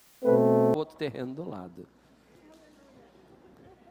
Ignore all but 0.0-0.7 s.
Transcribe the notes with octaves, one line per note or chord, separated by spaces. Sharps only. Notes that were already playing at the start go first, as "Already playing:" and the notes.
B2 A3 C4 B4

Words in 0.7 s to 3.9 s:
outro terreno do lado.